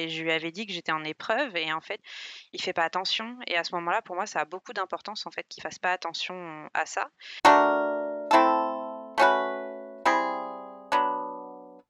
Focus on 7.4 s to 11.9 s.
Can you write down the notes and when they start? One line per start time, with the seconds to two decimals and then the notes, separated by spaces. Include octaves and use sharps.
7.45 A3 D4 F#4 A#4
8.31 A3 C4 E4 A4
9.18 A3 C#4 F#4 B4
10.05 G3 C4 E4 G#4
10.92 F#3 B3 D4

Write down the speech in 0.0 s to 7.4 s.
Et je lui avais dit que j'étais en épreuve. Et en fait, il fait pas attention. Et à ce moment-là, pour moi, ça a beaucoup d'importance, en fait, qu'il fasse pas attention à ça.